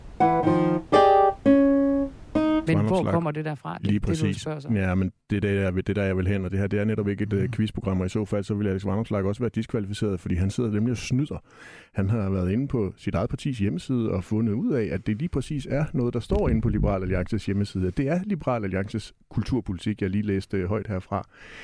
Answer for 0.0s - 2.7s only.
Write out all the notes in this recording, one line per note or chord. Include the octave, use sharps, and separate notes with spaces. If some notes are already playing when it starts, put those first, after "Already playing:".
E3 B4 F#5
D#3 F3
G4 G#4 D5 D#5 F#5 G5
C#4
D#4